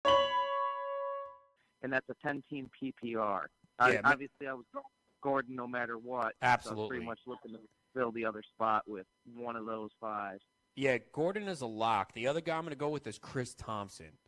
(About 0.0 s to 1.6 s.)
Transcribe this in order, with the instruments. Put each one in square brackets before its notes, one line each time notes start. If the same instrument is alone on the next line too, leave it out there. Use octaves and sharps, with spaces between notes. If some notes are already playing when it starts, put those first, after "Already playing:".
[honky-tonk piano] C#5 B5 F#7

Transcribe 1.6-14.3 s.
and that's a 10-team PPR. Yeah, I, obviously, I was Gordon no matter what. Absolutely. So I was pretty much looking to fill the other spot with one of those five. Yeah, Gordon is a lock. The other guy I'm going to go with is Chris Thompson.